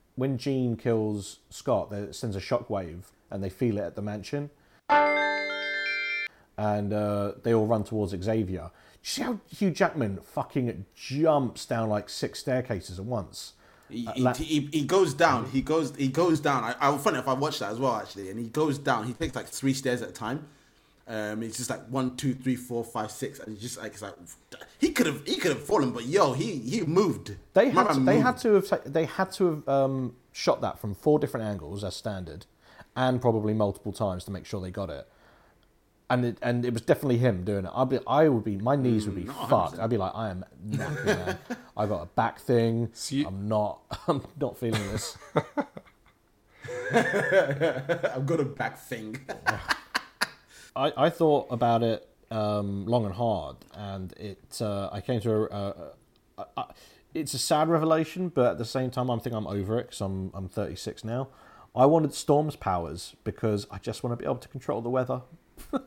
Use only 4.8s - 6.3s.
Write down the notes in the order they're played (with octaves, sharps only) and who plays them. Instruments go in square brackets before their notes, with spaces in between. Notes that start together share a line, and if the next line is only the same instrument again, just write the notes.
[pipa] G3 D4 A4 [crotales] C7
[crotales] C7
G6
A6
C7
F6
C7
A6
D7
D7